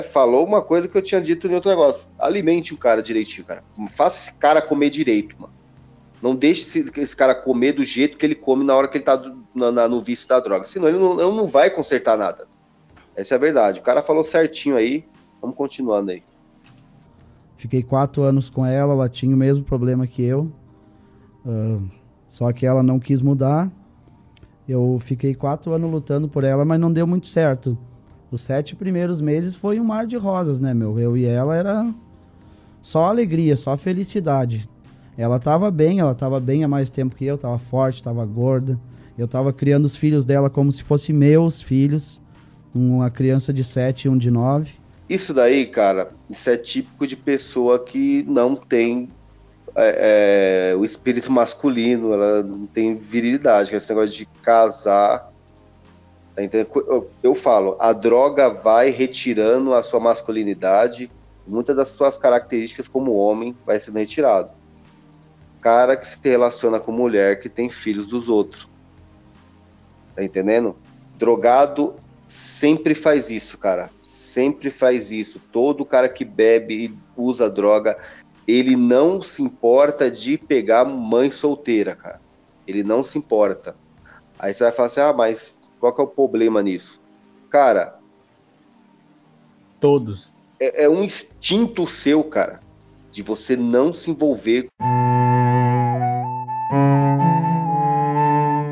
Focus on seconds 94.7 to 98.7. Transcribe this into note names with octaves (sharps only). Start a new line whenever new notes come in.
B2 A5
G#5
E5
F#5
A5
A5
C#3 B5
A5
E3 A5
A5
D3 G#5
A5